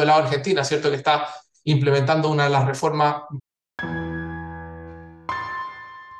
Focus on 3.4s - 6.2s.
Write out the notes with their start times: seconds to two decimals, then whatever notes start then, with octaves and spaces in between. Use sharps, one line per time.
3.79 E2 G#6
5.29 C6 A6